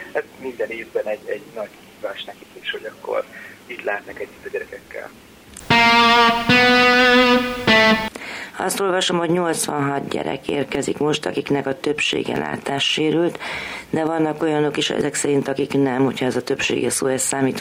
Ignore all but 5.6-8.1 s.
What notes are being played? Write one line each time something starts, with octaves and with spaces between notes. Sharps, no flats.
A#3
B3
A3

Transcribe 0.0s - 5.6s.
Hát minden évben egy, egy nagy kihívás nekik is, hogy akkor itt látnak együtt a gyerekekkel.